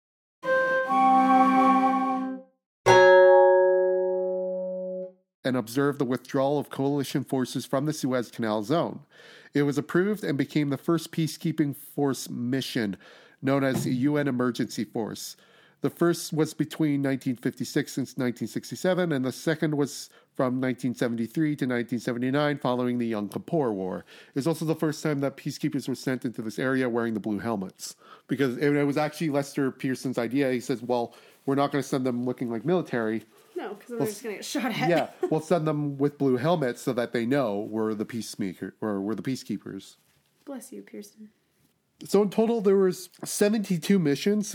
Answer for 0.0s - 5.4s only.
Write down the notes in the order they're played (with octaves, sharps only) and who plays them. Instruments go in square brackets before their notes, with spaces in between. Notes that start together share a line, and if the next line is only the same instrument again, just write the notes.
[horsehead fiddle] C5
[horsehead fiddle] G3 C4 [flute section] G5 C#6
[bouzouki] F#3 G#5 A#5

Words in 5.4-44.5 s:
and observe the withdrawal of coalition forces from the Suez Canal zone. It was approved and became the first peacekeeping force mission, known as the UN Emergency Force. The first was between 1956 and 1967, and the second was from 1973 to 1979 following the Yom Kippur War. It was also the first time that peacekeepers were sent into this area wearing the blue helmets. Because it was actually Lester Pearson's idea. He says, well, we're not going to send them looking like military. No, because they're just going to get shot at. yeah, we'll send them with blue helmets so that they know we're the peacemaker or we're the peacekeepers. Bless you, Pearson. So in total, there was 72 missions,